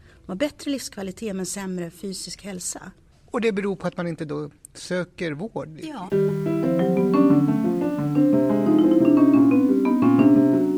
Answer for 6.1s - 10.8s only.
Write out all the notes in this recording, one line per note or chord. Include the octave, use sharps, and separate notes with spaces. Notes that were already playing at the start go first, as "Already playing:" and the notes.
D#3 G3
G3
E4
F3 C4
F#3 G3
G3 B3
C#4 D4
D3
A3
F3
D4
D3
C4 D4
C3
G#3
F3 D#4
E4
C4
E4
C3 D4
C#4 D#4
A#2 C#4
B3 C4
G3
B3 D#4
A#2 C#4
C3 D4
C3
F#3